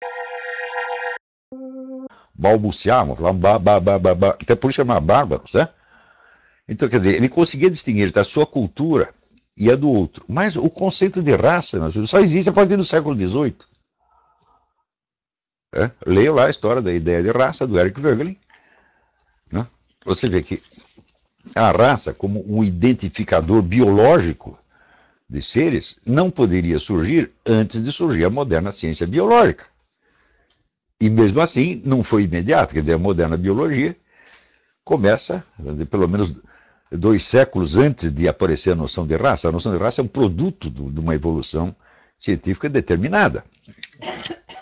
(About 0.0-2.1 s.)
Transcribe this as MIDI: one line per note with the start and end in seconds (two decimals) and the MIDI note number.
0.02 1.16 71
0.02 1.16 77
0.02 1.16 79
0.02 1.16 80
0.02 1.16 82
1.52 2.07 60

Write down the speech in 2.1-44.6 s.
balbuciavam, falavam ba, ba, ba, ba, ba. Até por isso chamar bárbaros, né? Então, quer dizer, ele conseguia distinguir da sua cultura e a do outro. Mas o conceito de raça só existe a partir do século XVIII. É? Leia lá a história da ideia de raça do Eric Voegelin. Né? Você vê que a raça como um identificador biológico de seres não poderia surgir antes de surgir a moderna ciência biológica. E mesmo assim, não foi imediato, quer dizer, a moderna biologia começa, pelo menos dois séculos antes de aparecer a noção de raça. A noção de raça é um produto do, de uma evolução científica determinada.